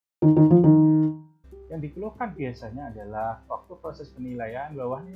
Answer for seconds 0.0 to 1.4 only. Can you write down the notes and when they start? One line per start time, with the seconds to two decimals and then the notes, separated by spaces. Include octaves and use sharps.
0.22 D#3
0.36 D#3
0.50 F3
0.64 D#3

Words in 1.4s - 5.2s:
Yang dikeluhkan biasanya adalah waktu proses penilaian bawahnya